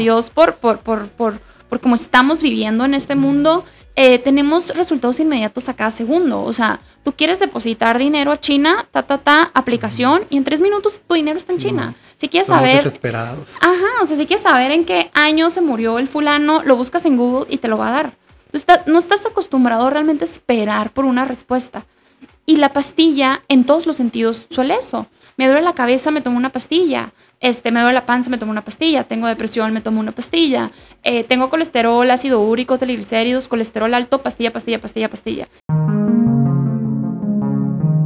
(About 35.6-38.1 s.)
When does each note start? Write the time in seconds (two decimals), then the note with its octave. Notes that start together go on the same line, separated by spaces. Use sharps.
35.69 D#3
35.88 G#3
36.08 A#3
36.26 C#3
36.45 F3
36.66 A3
36.85 C#3
37.03 F3
37.22 G#3
37.41 C#3
37.61 F3
37.80 D#3